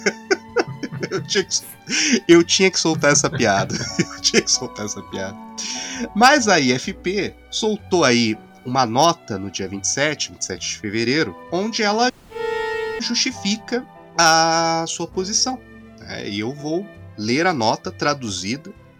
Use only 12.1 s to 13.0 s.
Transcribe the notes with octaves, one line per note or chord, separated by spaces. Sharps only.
A4 A#4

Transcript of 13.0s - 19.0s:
justifica a sua posição. né? E eu vou ler a nota traduzida,